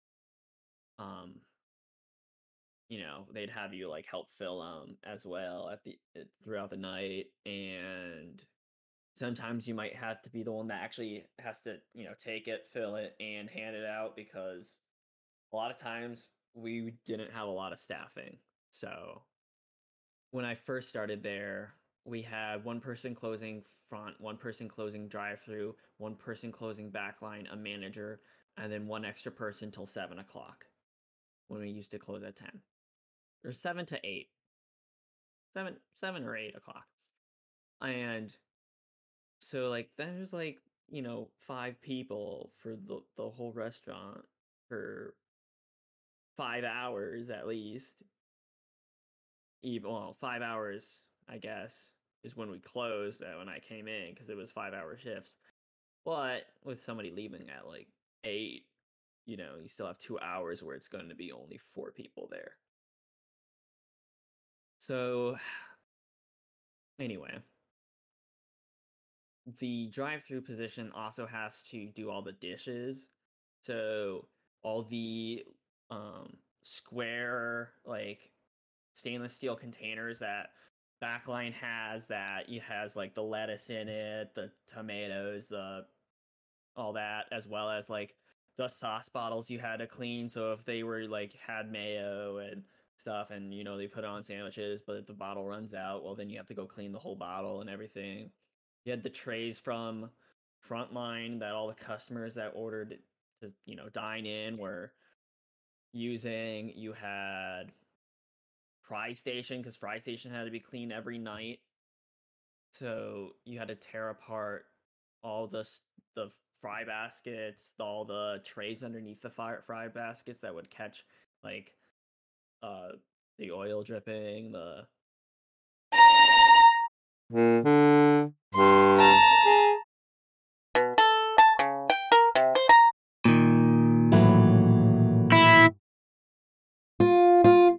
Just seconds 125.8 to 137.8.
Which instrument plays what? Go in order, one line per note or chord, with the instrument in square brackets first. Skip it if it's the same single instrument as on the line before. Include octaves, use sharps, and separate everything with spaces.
[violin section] A#5
[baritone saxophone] A#2
D3
[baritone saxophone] G2 [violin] C6
[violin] A5 A#5
[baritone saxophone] G#4
[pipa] B2
A4
A5
C#3
G5
A#4
C3
C5
A#5
[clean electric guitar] A#2 D#3
[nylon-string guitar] A2 E3 F#3
[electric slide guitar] E4
[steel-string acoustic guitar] F4
F4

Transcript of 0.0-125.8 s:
Um, you know, they'd have you like help fill them as well at the uh, throughout the night, and sometimes you might have to be the one that actually has to you know take it, fill it, and hand it out because a lot of times we didn't have a lot of staffing. So when I first started there, we had one person closing front, one person closing drive through, one person closing backline, a manager, and then one extra person till seven o'clock when we used to close at 10 or seven to eight, seven, seven or eight o'clock. And so like then there's like, you know, five people for the, the whole restaurant for five hours at least. Even well, five hours, I guess, is when we closed uh, when I came in because it was five hour shifts. But with somebody leaving at like eight, you know, you still have two hours where it's going to be only four people there. So, anyway, the drive-through position also has to do all the dishes. So all the um square like stainless steel containers that backline has that it has like the lettuce in it, the tomatoes, the all that as well as like the sauce bottles you had to clean. So if they were like had mayo and stuff and you know they put on sandwiches but if the bottle runs out well then you have to go clean the whole bottle and everything. You had the trays from frontline that all the customers that ordered to you know dine in were using. You had fry station because fry station had to be cleaned every night. So you had to tear apart all the the fry baskets all the trays underneath the fire fry baskets that would catch like uh the oil dripping the